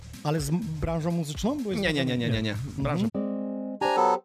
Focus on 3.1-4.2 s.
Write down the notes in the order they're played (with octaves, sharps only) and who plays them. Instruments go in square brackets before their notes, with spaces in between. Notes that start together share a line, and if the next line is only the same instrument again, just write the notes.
[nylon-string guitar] G#3 C4 D5
[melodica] D4 G#5 A#5 [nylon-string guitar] G4 C5
[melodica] F#3 B3 A4